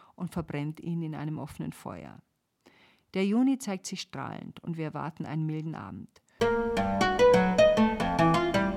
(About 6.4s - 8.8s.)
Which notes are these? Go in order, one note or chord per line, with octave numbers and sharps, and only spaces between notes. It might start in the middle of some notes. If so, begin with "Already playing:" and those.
A#3
G2
F#4
B4
F#3
D#5
A3
F2
E3
F4
G3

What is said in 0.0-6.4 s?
und verbrennt ihn in einem offenen Feuer. Der Juni zeigt sich strahlend und wir erwarten einen milden Abend.